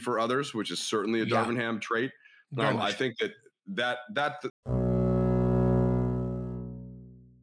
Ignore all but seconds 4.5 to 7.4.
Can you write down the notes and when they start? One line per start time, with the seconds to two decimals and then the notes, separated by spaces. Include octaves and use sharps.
4.68 B1 F#3